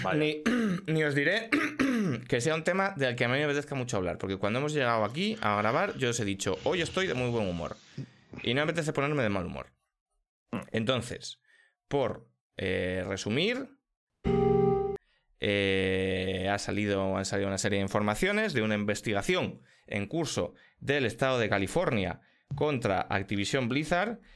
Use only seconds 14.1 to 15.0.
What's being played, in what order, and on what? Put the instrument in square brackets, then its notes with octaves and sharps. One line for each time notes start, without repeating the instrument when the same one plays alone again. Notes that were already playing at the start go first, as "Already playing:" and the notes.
[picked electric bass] C2 F3 A#3 [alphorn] G4 [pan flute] G#4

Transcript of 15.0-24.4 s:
eh, ha salido, han salido una serie de informaciones de una investigación en curso del estado de California contra Activision Blizzard,